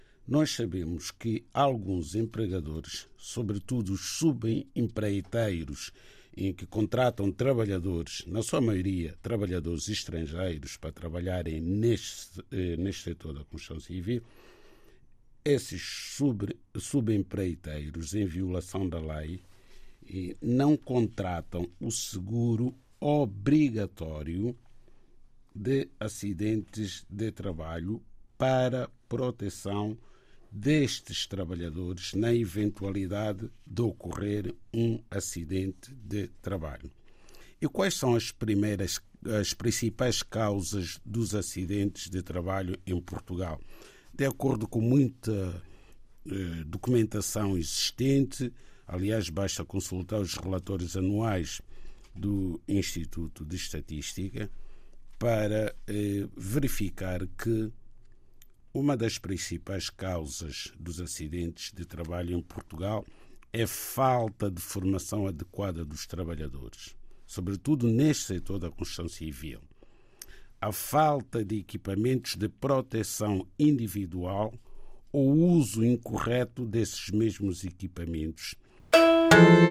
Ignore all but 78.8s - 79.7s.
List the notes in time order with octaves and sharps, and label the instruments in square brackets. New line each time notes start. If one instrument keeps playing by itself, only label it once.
[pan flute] E4 [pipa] E5
[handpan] E3 F3 [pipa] G#3 [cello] A4 C5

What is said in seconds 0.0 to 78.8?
nós sabemos que alguns empregadores, sobretudo os subempreiteiros, em que contratam trabalhadores, na sua maioria trabalhadores estrangeiros, para trabalharem neste, eh, neste setor da construção civil, esses sub, subempreiteiros, em violação da lei, não contratam o seguro obrigatório de acidentes de trabalho para proteção destes trabalhadores na eventualidade de ocorrer um acidente de trabalho. E quais são as primeiras, as principais causas dos acidentes de trabalho em Portugal? De acordo com muita eh, documentação existente, aliás, basta consultar os relatórios anuais do Instituto de Estatística, para eh, verificar que uma das principais causas dos acidentes de trabalho em Portugal é falta de formação adequada dos trabalhadores. sobretudo neste setor da construção civil. A falta de equipamentos de proteção individual ou uso incorreto desses mesmos equipamentos,